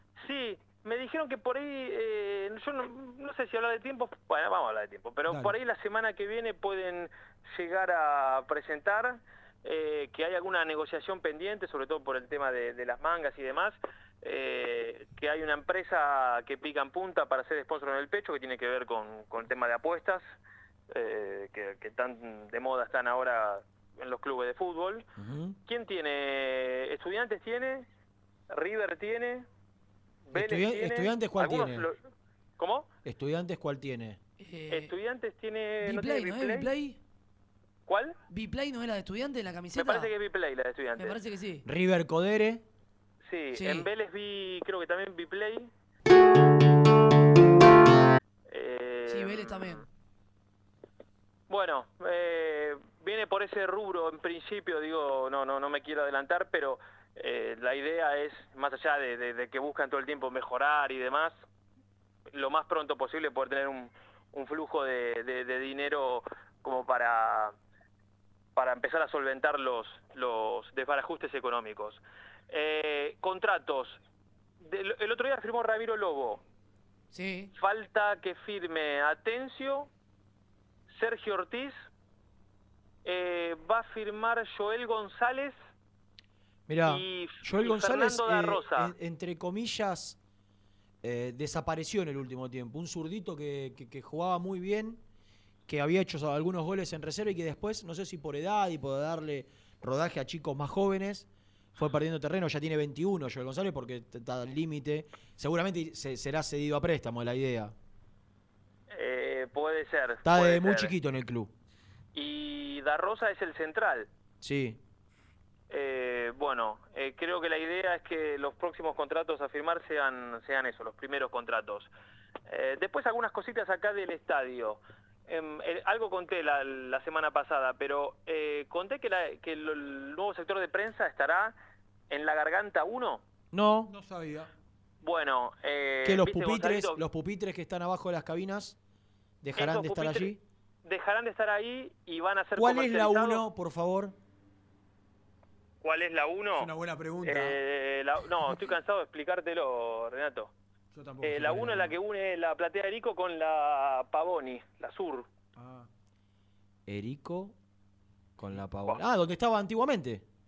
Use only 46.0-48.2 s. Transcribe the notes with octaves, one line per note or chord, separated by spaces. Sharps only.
A3 F#4 G#4 A4
D3
D3
A3
D3
F3
A3 F4 G4
C3